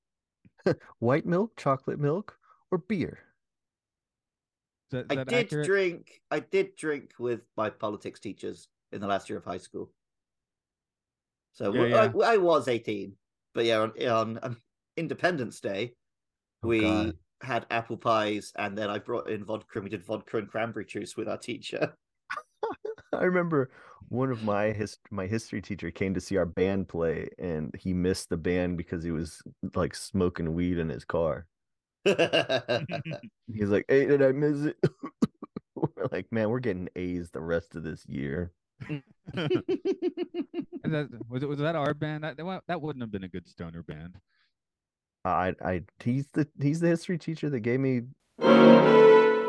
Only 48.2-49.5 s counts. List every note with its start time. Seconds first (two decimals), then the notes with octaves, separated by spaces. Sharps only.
48.45 D#3 F#3 A#3 C#4 E4 A#4 C5
48.83 A4 B4